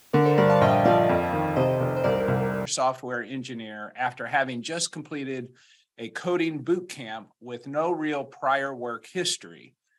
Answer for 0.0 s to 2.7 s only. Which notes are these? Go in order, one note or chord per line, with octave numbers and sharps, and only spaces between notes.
D3 A#4 D5
A4 C5
G2 A#4 D5
F5 A5
A#1 D#5 G5
F3 D5 F5
F2
D#3
C3 C5 D#5
F1
C5
C2 A#4 D5
C2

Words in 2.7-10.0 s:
software engineer after having just completed a coding boot camp with no real prior work history.